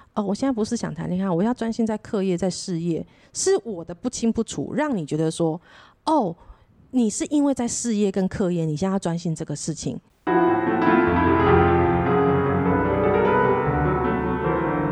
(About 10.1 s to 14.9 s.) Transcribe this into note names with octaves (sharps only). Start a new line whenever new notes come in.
F3 E4 F#4
A2
A3
E4
A3 F4
F2
E4
C3
G#4
F2 F4 G4
F3
F2
F#2 F#4 G#4
C#3
F#2
B1 A4 B4
G3
G#4
B2 A4
A#4
C3 A4 B4
C3
D2
F#3
A3
F#3
E3 A#4 C5
G1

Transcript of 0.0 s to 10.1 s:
哦，我现在不是想谈恋爱，我要专心在课业，在事业，是我的不清不楚，让你觉得说，哦。你是因为在事业跟课业，你现在专心这个事情。